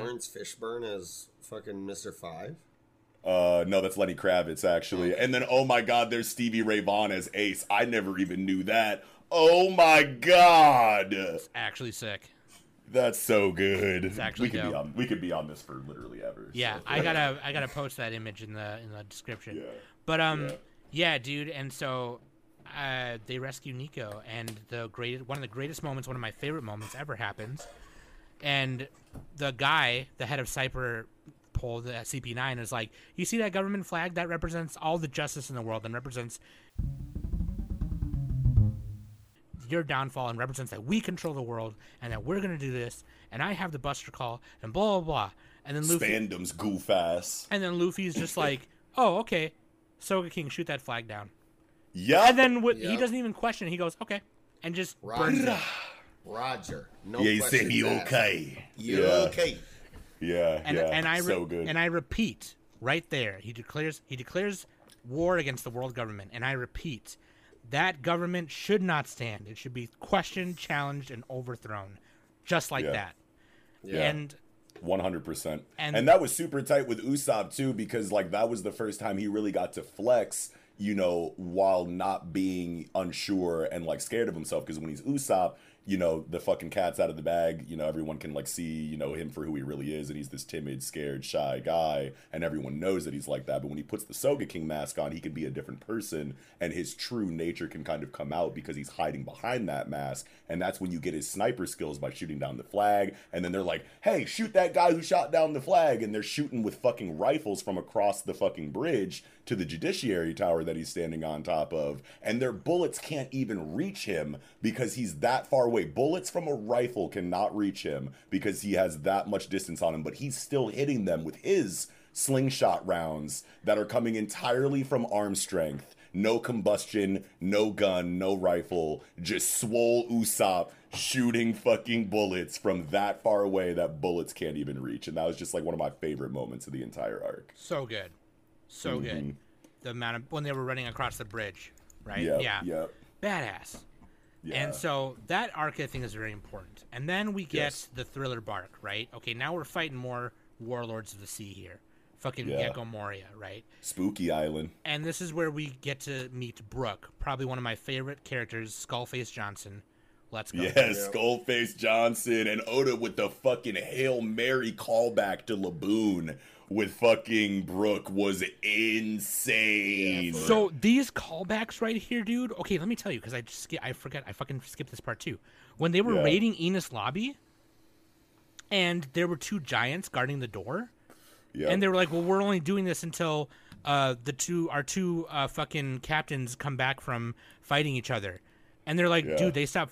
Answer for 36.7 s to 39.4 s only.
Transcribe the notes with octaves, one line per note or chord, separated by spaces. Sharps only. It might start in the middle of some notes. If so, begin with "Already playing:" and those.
C3
C#3
D3
D#3
E3
F3
E3
F#3
G3
F#3
D#3
D#3
D3
C#3
C3
B2
G#2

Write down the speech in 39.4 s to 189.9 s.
your downfall and represents that we control the world and that we're gonna do this, and I have the Buster call and blah blah blah, and then Luffy. Fandom's goof ass. And then Luffy's just like, "Oh, okay, Sogeking, shoot that flag down." Yeah. And then what, he doesn't even question. He goes, "Okay," and just burns Roger. it. Roger. No yeah, he questions said he okay. You yeah. okay? Yeah. And yeah. and I re- so good. and I repeat, right there, he declares he declares war against the world government, and I repeat, that government should not stand. It should be questioned, challenged, and overthrown, just like Yeah. that. Yeah. And One hundred percent, And- and that was super tight with Usopp too, because like that was the first time he really got to flex, you know, while not being unsure and like scared of himself. Because when he's Usopp, you know, the fucking cat's out of the bag. You know, everyone can like see, you know, him for who he really is, and he's this timid, scared, shy guy, and everyone knows that he's like that. But when he puts the Sogeking mask on, he can be a different person, and his true nature can kind of come out because he's hiding behind that mask. And that's when you get his sniper skills by shooting down the flag, and then they're like, "Hey, shoot that guy who shot down the flag!" And they're shooting with fucking rifles from across the fucking bridge to the Judiciary Tower that he's standing on top of, and their bullets can't even reach him because he's that far away. Bullets from a rifle cannot reach him because he has that much distance on him, but he's still hitting them with his slingshot rounds that are coming entirely from arm strength. No combustion, no gun, no rifle, just swole Usopp shooting fucking bullets from that far away that bullets can't even reach. And that was just like one of my favorite moments of the entire arc. so good, so Mm-hmm. good. The amount of when they were running across the bridge, right? Yep, yeah, yep. badass. Yeah. And so that arc I think is very important. And then we get Yes. the thriller bark, right? Okay, now we're fighting more warlords of the sea here. Fucking Yeah. Gecko Moria, right? Spooky Island. And this is where we get to meet Brook, probably one of my favorite characters, Skullface Johnson. Let's go. Yes, Skullface Johnson and Oda with the fucking Hail Mary callback to Laboon with fucking Brook was insane. So these callbacks right here, dude. Okay, let me tell you because I just sk- I forget I fucking skipped this part too. When they were Yeah. raiding Enies Lobby, and there were two giants guarding the door, Yep. and they were like, "Well, we're only doing this until uh, the two our two uh, fucking captains come back from fighting each other," and they're like, Yeah. "Dude, they stopped